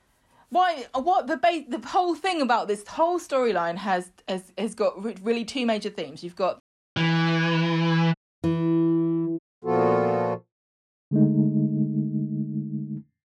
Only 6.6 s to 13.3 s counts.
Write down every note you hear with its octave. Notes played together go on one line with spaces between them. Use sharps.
E3
E3
A#2 F3 B3 F4 F#4 A4
D3 G#3 A3 D#4